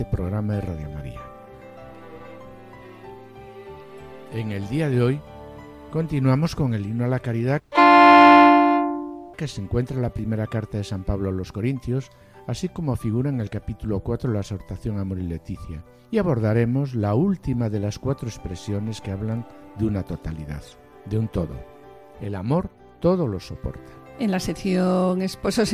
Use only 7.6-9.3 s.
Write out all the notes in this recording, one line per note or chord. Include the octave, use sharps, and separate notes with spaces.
D4 F4